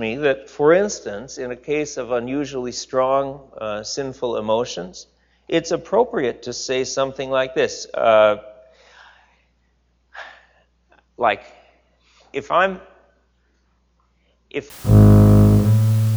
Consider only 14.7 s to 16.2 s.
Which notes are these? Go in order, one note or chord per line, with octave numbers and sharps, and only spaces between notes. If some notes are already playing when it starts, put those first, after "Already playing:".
G#1
A2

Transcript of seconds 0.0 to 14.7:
me that, for instance, in a case of unusually strong uh, sinful emotions, it's appropriate to say something like this. Uh, like, if I'm, if